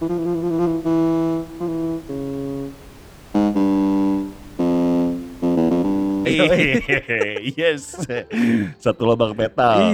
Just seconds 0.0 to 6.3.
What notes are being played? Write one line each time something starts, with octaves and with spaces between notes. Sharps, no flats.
E3
F3
E3
F3
E3
F3
E3
F3
E3
E3
F3
E3
C#3
G#2
G2
F2
F2
E2
F2
G2